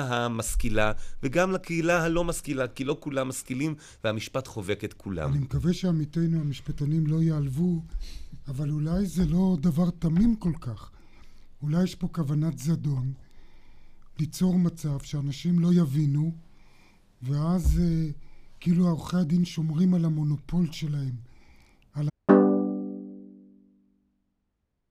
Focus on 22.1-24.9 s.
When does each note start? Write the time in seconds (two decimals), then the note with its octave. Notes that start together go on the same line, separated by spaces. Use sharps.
22.29 G3 B3 D4 G4